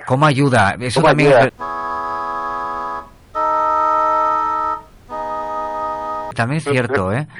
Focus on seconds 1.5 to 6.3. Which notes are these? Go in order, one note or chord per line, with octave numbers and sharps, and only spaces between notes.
B3 E4 G#4 C#5
D#4 A4 D#5
B3 D#4 G#4 D#5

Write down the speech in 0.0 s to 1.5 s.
¿Cómo ayuda? Eso ¿Cómo también, ayuda?